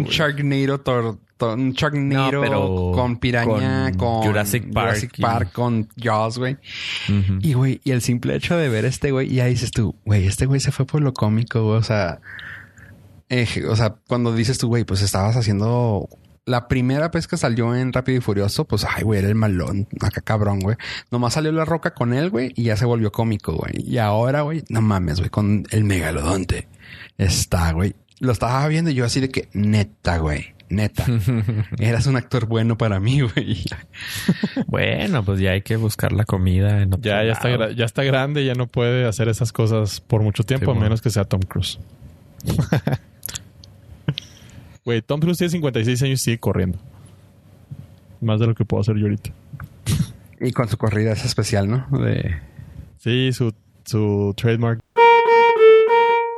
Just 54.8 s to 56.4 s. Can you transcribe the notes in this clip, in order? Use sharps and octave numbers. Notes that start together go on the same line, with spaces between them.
A#4
A#4
A4
A#4